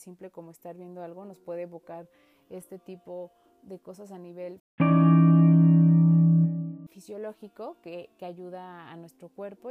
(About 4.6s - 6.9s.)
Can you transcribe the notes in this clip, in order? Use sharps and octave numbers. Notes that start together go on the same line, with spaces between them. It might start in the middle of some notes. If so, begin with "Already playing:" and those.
E3 C#4 D#4 D5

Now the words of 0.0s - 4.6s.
simple como estar viendo algo nos puede evocar este tipo de cosas a nivel